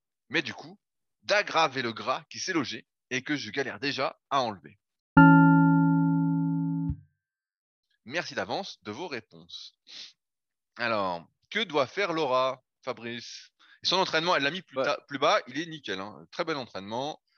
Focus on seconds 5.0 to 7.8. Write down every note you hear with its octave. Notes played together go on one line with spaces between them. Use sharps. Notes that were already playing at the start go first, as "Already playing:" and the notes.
E3 C#4 A5 F6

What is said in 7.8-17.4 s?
Merci d'avance de vos réponses. Alors, que doit faire Laura, Fabrice? Et Son entraînement, elle l'a mis plus, Ouais. ta- plus bas, il est nickel. hein. Très bon entraînement,